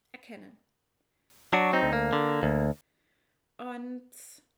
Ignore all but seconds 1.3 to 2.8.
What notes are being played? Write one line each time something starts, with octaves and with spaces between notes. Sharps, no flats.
F#3 D4 F#4
C4 D#4
D2
A#3
D3
D2